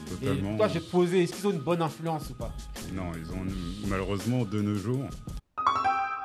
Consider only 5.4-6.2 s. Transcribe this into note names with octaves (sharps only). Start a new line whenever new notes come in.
D#6
C#6
E6
G5